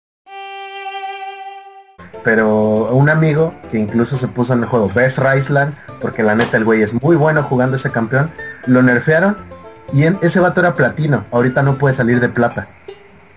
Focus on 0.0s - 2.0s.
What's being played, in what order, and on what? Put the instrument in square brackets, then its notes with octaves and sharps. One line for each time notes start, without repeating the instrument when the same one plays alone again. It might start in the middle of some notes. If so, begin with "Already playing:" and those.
[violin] G4